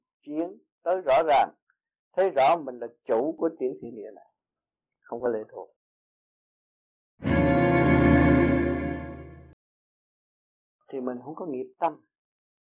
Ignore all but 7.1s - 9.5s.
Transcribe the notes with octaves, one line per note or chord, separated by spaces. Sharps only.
D#2 C3 E3 D4 F4 C#5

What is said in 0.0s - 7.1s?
chuyển tới rõ ràng. Thấy rõ mình là chủ của tiểu thiên địa này. Không có lệ thuộc.